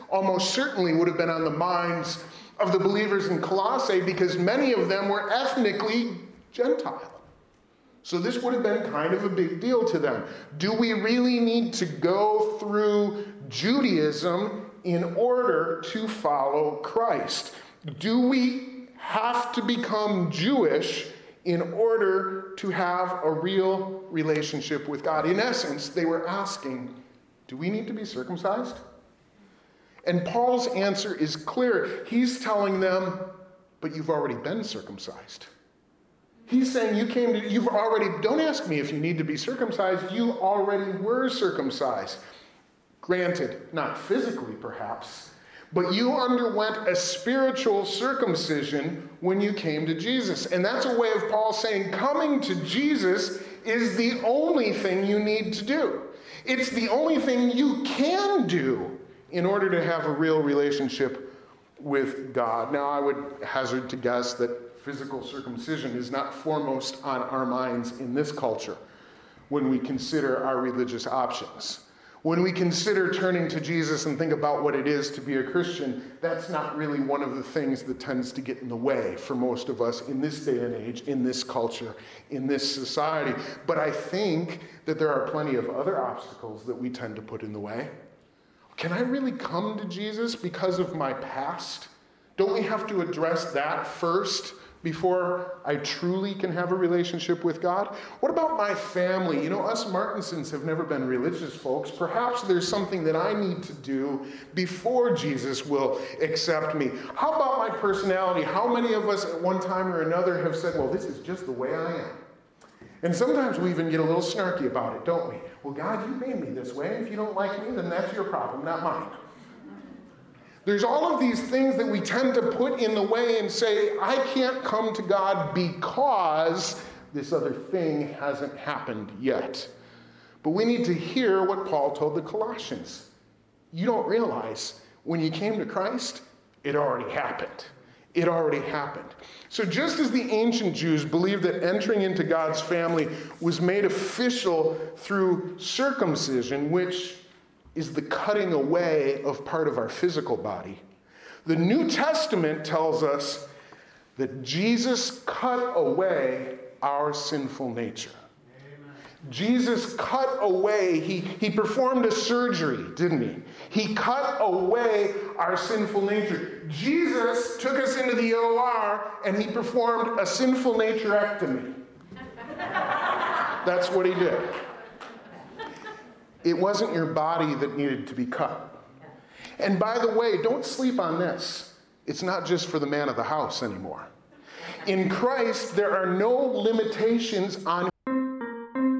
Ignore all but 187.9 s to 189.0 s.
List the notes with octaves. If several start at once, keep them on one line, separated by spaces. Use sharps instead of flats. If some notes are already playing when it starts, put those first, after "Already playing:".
C4
A#3
C4